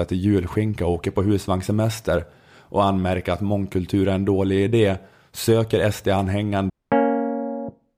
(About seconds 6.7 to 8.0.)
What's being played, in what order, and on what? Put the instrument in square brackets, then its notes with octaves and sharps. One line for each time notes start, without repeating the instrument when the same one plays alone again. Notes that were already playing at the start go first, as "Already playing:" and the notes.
[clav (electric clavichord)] A#3 C#4